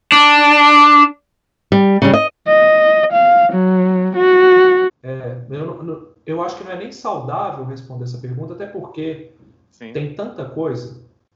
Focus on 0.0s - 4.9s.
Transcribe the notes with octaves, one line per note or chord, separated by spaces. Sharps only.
D4
G3
C#3 G3
D#5
D#5
F5
F#3
F#4